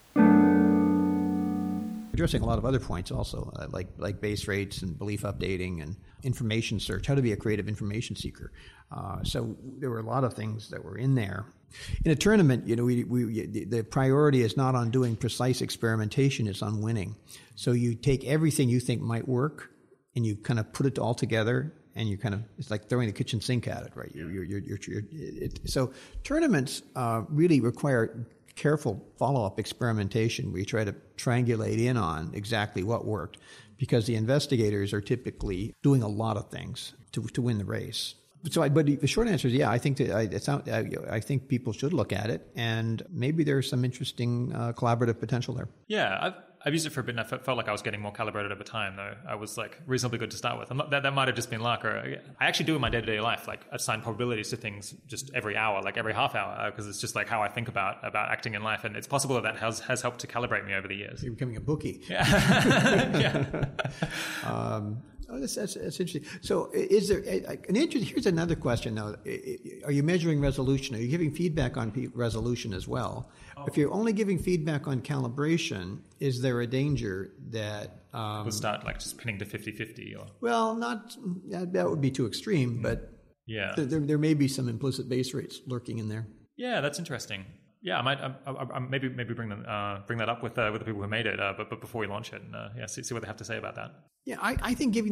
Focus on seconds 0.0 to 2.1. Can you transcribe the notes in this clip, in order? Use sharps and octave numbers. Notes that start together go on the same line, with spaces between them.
F#2 A3 B3 D4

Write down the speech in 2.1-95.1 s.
addressing a lot of other points also, uh, like, like base rates and belief updating and information search, how to be a creative information seeker. Uh, so there were a lot of things that were in there. In a tournament, you know, we, we, the priority is not on doing precise experimentation; it's on winning. So you take everything you think might work, and you kind of put it all together, and you kind of it's like throwing the kitchen sink at it, right? You're, you're, you're, it, so tournaments uh, really require careful follow-up experimentation. We try to triangulate in on exactly what worked, because the investigators are typically doing a lot of things to to win the race so, I, but the short answer is yeah. I think that I, it's not, I, I, think people should look at it, and maybe there's some interesting uh, collaborative potential there. Yeah, I've, I've used it for a bit, and I felt like I was getting more calibrated over time. Though I was like reasonably good to start with. Not, that that might have just been luck, or I actually do in my day to day life. Like assign probabilities to things just every hour, like every half hour, because it's just like how I think about about acting in life, and it's possible that that has has helped to calibrate me over the years. You're becoming a bookie. Yeah. yeah. um, Oh, that's, that's, that's, interesting. So, is there an interest? Here's another question, though. Are you measuring resolution? Are you giving feedback on resolution as well? Oh. If you're only giving feedback on calibration, is there a danger that um, we'll start like just pinning to 50-50 or well, not that would be too extreme, but yeah, there, there may be some implicit base rates lurking in there. Yeah, that's interesting yeah, I might I, I, maybe maybe bring them uh, bring that up with uh, with the people who made it, uh, but but before we launch it, and uh, yeah, see, see what they have to say about that. Yeah, I, I think giving